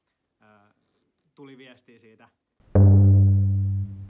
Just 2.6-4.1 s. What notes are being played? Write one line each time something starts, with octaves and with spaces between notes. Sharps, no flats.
G2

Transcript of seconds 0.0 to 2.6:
ää, tuli viestiä siitä